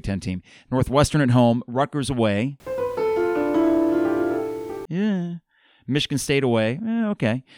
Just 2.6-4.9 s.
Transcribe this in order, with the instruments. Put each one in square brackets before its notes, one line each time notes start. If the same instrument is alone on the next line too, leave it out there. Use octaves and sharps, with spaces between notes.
[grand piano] C5
B4
A4
F4
D4
E4
F4
G4
F4
A4
G4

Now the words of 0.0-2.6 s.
Ten team. Northwestern at home, Rutgers away.